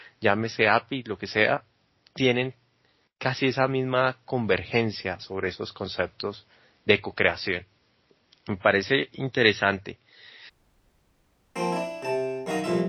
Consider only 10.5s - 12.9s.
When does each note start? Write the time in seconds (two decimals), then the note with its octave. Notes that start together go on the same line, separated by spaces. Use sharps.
11.56 F3 A#3 C4
11.72 D4 E4
12.03 C3 A5
12.46 F#2 D#3 F#4 F5 A#5 D#6
12.64 C2 F2 A#2 F4 E5